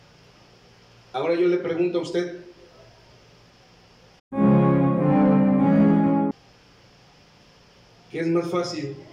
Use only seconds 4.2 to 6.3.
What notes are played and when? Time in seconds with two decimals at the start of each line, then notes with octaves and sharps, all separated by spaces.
4.35 C#3 F3 G#3 C#4
4.97 D3 G3 C4
5.60 E3 G#3 C#4